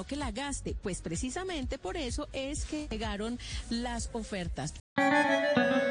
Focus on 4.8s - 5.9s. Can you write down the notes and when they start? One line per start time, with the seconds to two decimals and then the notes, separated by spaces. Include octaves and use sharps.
4.98 C#4 G5
5.11 D4 G#5
5.24 C#4 E5
5.42 D5
5.57 B3 C#5
5.71 C4